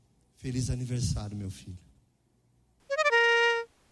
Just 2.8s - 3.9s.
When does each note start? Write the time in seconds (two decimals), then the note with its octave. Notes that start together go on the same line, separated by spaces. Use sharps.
2.90 C#5
2.97 D#5
3.04 D5
3.11 A#4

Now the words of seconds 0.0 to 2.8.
Feliz aniversário, meu filho.